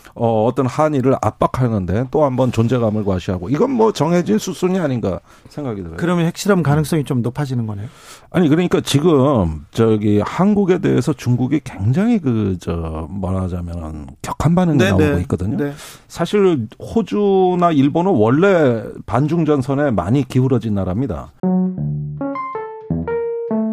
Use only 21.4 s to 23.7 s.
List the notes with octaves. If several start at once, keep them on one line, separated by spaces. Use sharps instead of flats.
F#3
D2
C#4
C6
A4
E2
A#4
A3